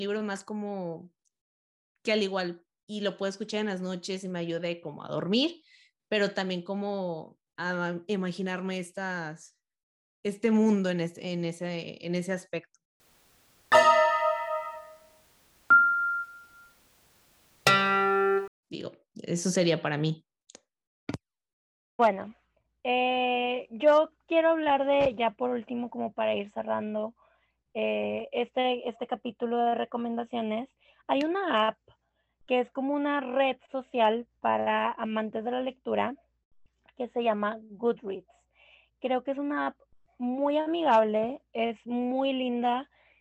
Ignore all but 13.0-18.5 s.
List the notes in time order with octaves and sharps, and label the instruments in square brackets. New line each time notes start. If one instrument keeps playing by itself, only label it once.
[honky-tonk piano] D#5 E5 A#5 D#6 A6
[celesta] F6
[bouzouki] G3